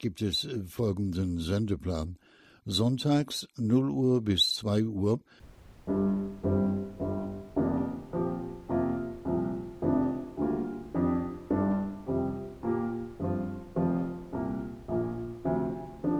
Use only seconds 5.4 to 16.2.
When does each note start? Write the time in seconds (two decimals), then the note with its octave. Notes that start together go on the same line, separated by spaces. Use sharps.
5.87 G1 G2 G3
6.43 G1 G2 G3 C4
7.00 G1 G2 G3
7.56 F1 F2 D3 A#3 D4
8.13 A#2 F3 C4 G4
8.69 F2 C3 A#3 F4
9.25 C2 A#2 F3
9.82 F1 F2 C3 F3 D4
10.37 D2 D3 G3 A#3 F4
10.94 F2 F3 D4 G4
11.50 G1 G2 G3 D4
12.06 F2 C3 G3 C4 G4
12.63 A#2 A#3 G4
13.20 G2 F3 C4 F4
13.76 F1 F2 F3 C4 F4
14.33 C2 A#2 A#3
14.88 A#1 A#2 A#3
15.45 D2 C3 F3
16.03 D3 F3 D4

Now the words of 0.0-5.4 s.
gibt es folgenden Sendeplan. Sonntags 0 Uhr bis 2 Uhr